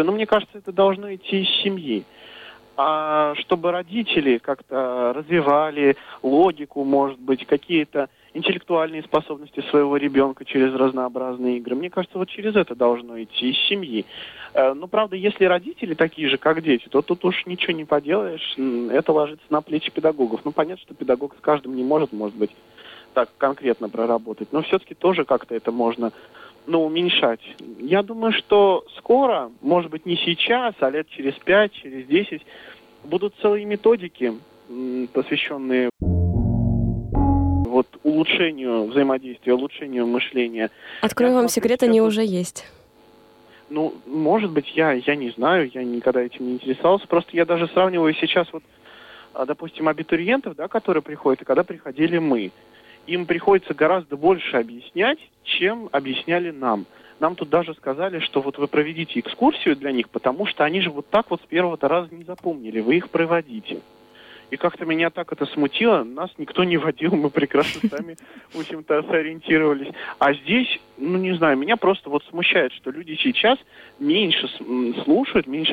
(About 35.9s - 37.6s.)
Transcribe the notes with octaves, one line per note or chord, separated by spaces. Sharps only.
F2
G1 F#2 A#2
F1 A#2 C#4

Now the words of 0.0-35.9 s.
Но мне кажется, это должно идти из семьи. А чтобы родители как-то развивали логику, может быть, какие-то интеллектуальные способности своего ребенка через разнообразные игры. Мне кажется, вот через это должно идти из семьи. Э, Но, правда, если родители такие же, как дети, то тут уж ничего не поделаешь. Это ложится на плечи педагогов. Ну, понятно, что педагог с каждым не может, может быть, так конкретно проработать. Но все-таки тоже как-то это можно ну, уменьшать. Я думаю, что скоро, может быть, не сейчас, а лет через пять, через десять, будут целые методики, посвященные